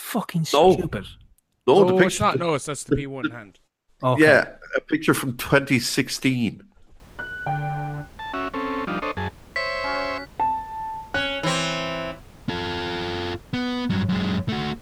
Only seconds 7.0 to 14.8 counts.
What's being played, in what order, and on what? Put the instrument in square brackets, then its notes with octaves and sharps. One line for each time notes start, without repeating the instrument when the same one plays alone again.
[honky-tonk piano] F#6
[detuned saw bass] D3 [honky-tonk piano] G5
[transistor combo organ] A5
C#4 F#4 E5
C4 C#4 A4
F3 G3 D4 D#4 F4
D4 A4 C5 C#5 D#5
F#2 G#4 A5
[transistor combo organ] C5 C#5 E5 [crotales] B6
[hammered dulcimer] C#4 F#4
[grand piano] A5
[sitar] C#4 [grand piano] F#6
[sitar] E3 C4
[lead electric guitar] F4 A4
B3
G2 F#3
F#2 G#3
A3 F#4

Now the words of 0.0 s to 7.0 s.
fucking No. stupid. No, oh, the it's not. No, it's that's the P one hand. Okay. Yeah, a picture from 2016.